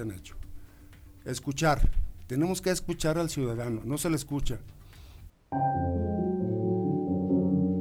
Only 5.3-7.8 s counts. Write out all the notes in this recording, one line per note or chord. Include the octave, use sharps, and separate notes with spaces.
C#3 G5
F2
G#3
F#3
A2
F#3
D3
F#2
F#2
D3